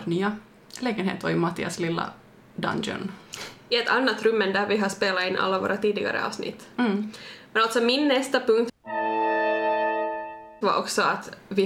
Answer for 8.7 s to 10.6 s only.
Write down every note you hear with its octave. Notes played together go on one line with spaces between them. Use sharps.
A2 D#5 A5